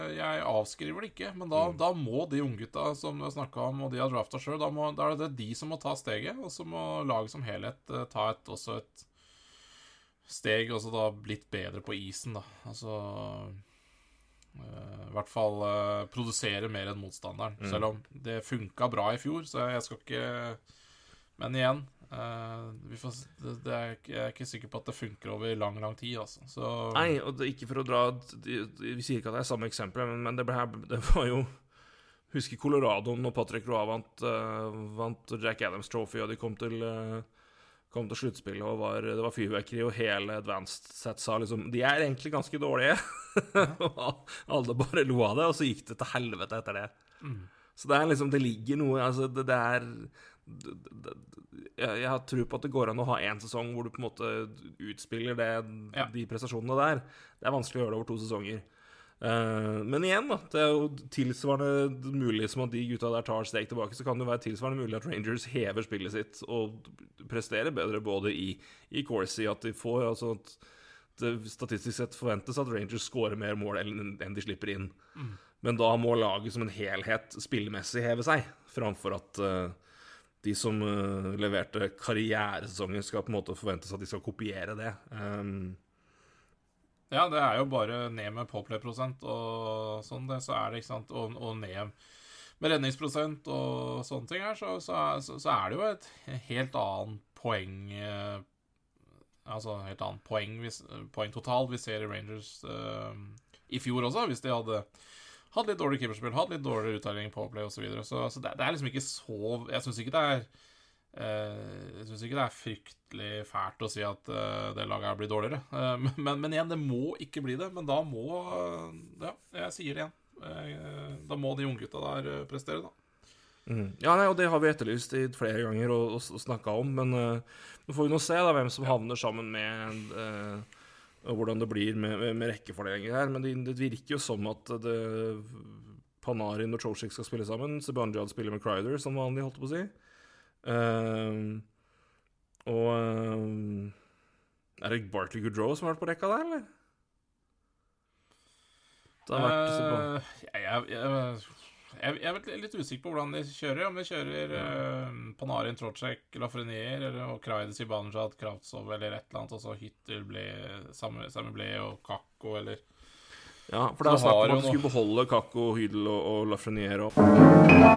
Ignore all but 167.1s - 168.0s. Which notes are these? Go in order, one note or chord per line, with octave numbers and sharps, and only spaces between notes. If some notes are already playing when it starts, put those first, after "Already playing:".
G#2 D3
D#3 F3 A3 C#4
F#1 F2 D#7
E5 F5 A5 C#6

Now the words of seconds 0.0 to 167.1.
jeg avskriver det ikke. Men da, mm. da må de unggutta som du har snakka om, og de har drafta sjøl, da, da, er det de som må ta steget. Og så må laget som helhet uh, ta et, også et steg, og så da blitt bedre på isen, da. Altså uh, I hvert fall uh, produsere mer enn motstanderen. Mm. Selv om det funka bra i fjor, så jeg skal ikke Men igjen uh, får, det, det er, Jeg er ikke sikker på at det funker over lang, lang tid, altså. Så Nei, og det, ikke for å dra Vi sier ikke at det er samme eksempel, men, men det, ble, det var jo Husker Colorado når Patrick Roa vant, vant, Jack Adams Trophy, og de kom til uh, kom til sluttspillet og var, det var fyrverkeri, og hele Advanced Set sa liksom De er egentlig ganske dårlige. og alle bare lo av det, og så gikk det til helvete etter det. Mm. Så det er liksom Det ligger noe Altså, det, det er det, det, jeg, har tro på at det går an å ha én sesong hvor du på en måte utspiller det, ja. de prestasjonene der. Det er vanskelig å gjøre det over to sesonger. Uh, men igjen, da. Det er jo tilsvarende mulig som at de gutta der tar steg tilbake. Så kan det jo være tilsvarende mulig at Rangers hever spillet sitt og presterer bedre både i, i Corsi, at de får altså at det statistisk sett forventes at Rangers scorer mer mål enn de slipper inn. Mm. Men da må laget som en helhet spillemessig heve seg, framfor at uh, de som uh, leverte karrieresesonger, skal på en måte forventes at de skal kopiere det. Um, ja, det er jo bare ned med påplay-prosent og sånn, det, så er det, ikke sant, og, og ned med redningsprosent og sånne ting her, så, så, så, så, er det jo et helt annet poeng eh, Altså helt annet poeng, poeng totalt vi ser i Rangers eh, i fjor også, hvis de hadde hatt litt dårlig keeperspill, hatt litt dårligere uttelling på play osv. Så, videre. så, så det, det, er liksom ikke så Jeg syns ikke det er jeg syns ikke det er fryktelig fælt å si at uh, det laget blir dårligere. Uh, men, men, igjen, det må ikke bli det. Men da må uh, Ja, jeg sier det igjen. da må de unggutta der prestere, da. Mm. Ja, nei, og det har vi etterlyst i flere ganger og, og, snakka om. Men nå får vi nå se da hvem som havner sammen med uh, hvordan det blir med, med, med rekkefordelinger her. Men det, det, virker jo som at det, Panarin og Chosik skal spille sammen. Sebanjad spiller med Crider, som vanlig, holdt på å si. Uh, og uh, Er det Bartley Goodrow som har vært på rekka der, eller? Det har vært uh, jeg, jeg, jeg, jeg, er litt usikker på hvordan de kjører. Om de kjører uh, Panarin, Trocek, Lafrenier og Kraides i Kravtsov eller et eller annet, og så Hytter, ble, Samme ble og Kakko eller ja, for det er snakk om at du skulle beholde Kakko, Hydel og, og Lafreniere